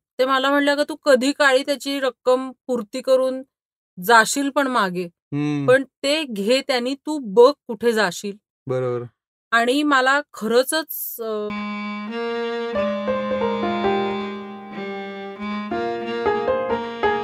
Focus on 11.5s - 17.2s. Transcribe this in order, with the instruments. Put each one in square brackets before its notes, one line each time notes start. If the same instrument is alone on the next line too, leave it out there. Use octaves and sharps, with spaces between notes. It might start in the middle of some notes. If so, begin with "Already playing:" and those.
Already playing: [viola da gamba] G#3
A#3
[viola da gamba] G#3 [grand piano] D5
[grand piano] C5
C5
A#4
F4
G4
[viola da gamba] G3
G#3
[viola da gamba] A#3 [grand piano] F4
[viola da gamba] A#3
[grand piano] G#4
C5
[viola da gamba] A#3 [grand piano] A#4
[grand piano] G#4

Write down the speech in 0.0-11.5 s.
ते मला म्हणलं का तू कधी काळी त्याची रक्कम पूर्ती करून जाशील पण मागे. पण ते घे त्यांनी तू बघ कुठे जाशील. बरोबर. आणि मला खरंच